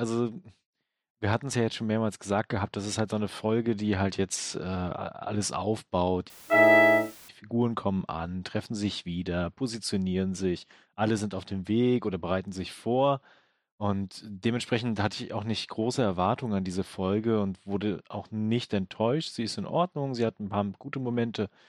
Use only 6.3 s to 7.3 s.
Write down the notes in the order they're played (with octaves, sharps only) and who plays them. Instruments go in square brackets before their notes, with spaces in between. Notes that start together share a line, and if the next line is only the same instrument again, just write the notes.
[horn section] A2 D#4 G#4 E5